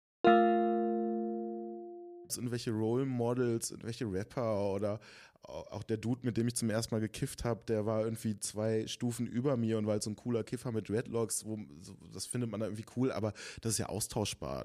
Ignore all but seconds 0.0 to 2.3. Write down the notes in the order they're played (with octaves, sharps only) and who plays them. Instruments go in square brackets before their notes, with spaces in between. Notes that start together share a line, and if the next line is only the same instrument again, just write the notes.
[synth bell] A3 A#4 [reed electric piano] F4 F5